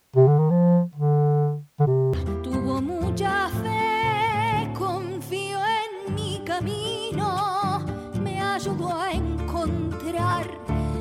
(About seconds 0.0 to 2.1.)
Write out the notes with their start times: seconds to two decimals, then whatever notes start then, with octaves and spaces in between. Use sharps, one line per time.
0.16 C3
0.28 D3
0.39 D#3
0.50 F3
0.95 D3
1.80 D3
1.87 C3